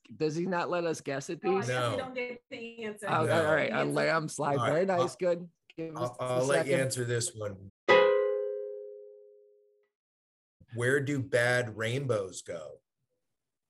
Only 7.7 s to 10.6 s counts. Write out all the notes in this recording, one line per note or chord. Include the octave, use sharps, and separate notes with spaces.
G#4 B4 C5 G#5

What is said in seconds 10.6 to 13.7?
Where do bad rainbows go?